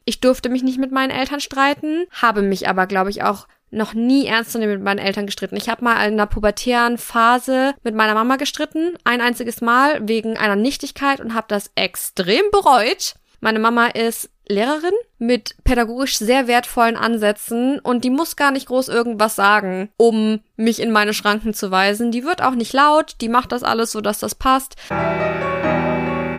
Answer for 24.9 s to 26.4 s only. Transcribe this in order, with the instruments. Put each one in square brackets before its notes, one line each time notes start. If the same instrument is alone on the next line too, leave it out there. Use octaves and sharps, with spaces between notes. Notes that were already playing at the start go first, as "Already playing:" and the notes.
Already playing: [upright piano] E2 B2 G3
E5
D#5
C#5
E2 B2 G3 D#5
D#5
C#5